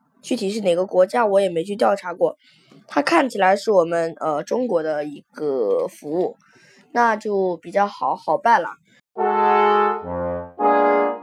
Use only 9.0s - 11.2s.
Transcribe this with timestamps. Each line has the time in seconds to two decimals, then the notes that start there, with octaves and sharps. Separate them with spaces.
9.19 G#3 F#4 G#4 A4
10.04 F2
10.60 G#3 A#3 B3 D4 F4 G#4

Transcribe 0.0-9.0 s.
具体是哪个国家我也没去调查过。它看起来是我们呃中国的一个服务，那就比较好好办了。